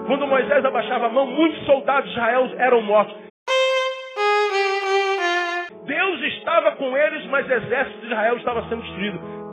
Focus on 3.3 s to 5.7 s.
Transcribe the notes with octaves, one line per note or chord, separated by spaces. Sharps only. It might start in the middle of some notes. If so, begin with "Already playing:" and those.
C5
G#4
G4
G4
F4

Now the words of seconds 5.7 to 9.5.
Deus estava com eles, mas o exército de Israel estava sendo destruído.